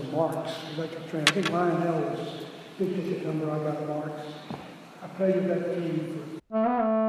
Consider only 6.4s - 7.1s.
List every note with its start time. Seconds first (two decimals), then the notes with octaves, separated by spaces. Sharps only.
6.53 A3
6.66 B3
6.80 A3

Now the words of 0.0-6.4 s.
a Marx electric train. I think Lionel was big ticket number. I got Marx. I played with that thing